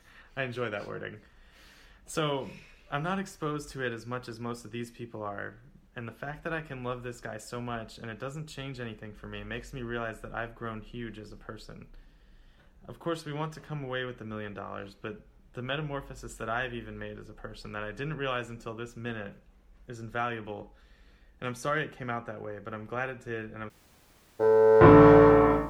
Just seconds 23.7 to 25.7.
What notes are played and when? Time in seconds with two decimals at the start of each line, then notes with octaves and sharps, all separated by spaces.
24.40 A2
24.81 A1 D3 E4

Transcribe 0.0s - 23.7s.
I enjoy that wording. So I'm not exposed to it as much as most of these people are, and the fact that I can love this guy so much and it doesn't change anything for me makes me realize that I've grown huge as a person. Of course, we want to come away with the million dollars, but the metamorphosis that I've even made as a person that I didn't realize until this minute is invaluable. And I'm sorry it came out that way, but I'm glad it did, and I'm